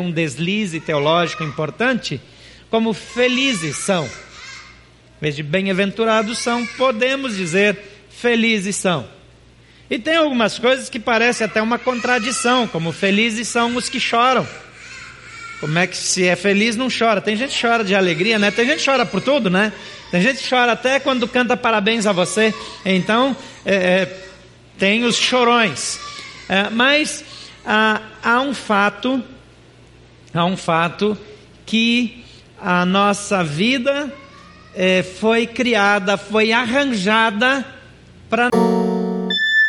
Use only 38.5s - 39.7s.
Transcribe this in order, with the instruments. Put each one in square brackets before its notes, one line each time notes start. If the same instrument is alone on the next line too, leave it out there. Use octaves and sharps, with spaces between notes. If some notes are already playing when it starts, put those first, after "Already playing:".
[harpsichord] F#3 A3 A#3
[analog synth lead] A6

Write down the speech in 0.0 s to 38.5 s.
um deslize teológico importante, como felizes são. Em vez de bem-aventurados são, podemos dizer felizes são. E tem algumas coisas que parecem até uma contradição, como felizes são os que choram. Como é que se é feliz não chora? Tem gente que chora de alegria, né? Tem gente que chora por tudo, né? Tem gente que chora até quando canta parabéns a você. Então, é, é tem os chorões. É, mas ah, há um fato, há um fato que a nossa vida é, foi criada, foi arranjada para